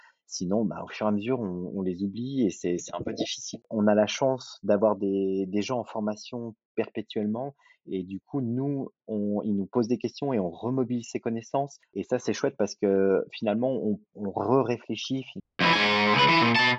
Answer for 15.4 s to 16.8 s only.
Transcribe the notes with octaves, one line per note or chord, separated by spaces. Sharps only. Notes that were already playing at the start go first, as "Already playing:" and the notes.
F2 E3
G#2 G#5
C#2 B4
E3
A#2
B2 A5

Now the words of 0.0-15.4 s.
sinon, bah, au fur et à mesure, on, on les oublie et c'est un peu difficile. On a la chance d'avoir des, des gens en formation perpétuellement et du coup, nous, on, ils nous posent des questions et on remobilise ces connaissances. Et ça, c'est chouette parce que finalement, on, on re-réfléchit